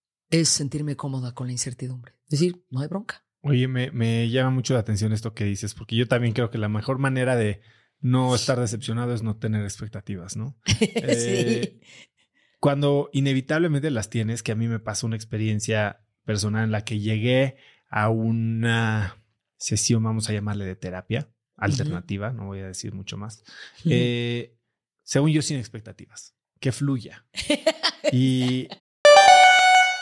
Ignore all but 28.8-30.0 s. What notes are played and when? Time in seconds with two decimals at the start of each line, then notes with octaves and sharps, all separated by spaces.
29.05 D5
29.16 G5
29.28 F#5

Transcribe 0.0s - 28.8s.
es sentirme cómoda con la incertidumbre. Es decir, no hay bronca. Oye, me, me llama mucho la atención esto que dices, porque yo también creo que la mejor manera de no estar decepcionado es no tener expectativas, ¿no? Eh, cuando inevitablemente las tienes, que a mí me pasó una experiencia personal en la que llegué a una sesión, vamos a llamarle de terapia alternativa, no voy a decir mucho más. Eh, según yo, sin expectativas, que fluya. y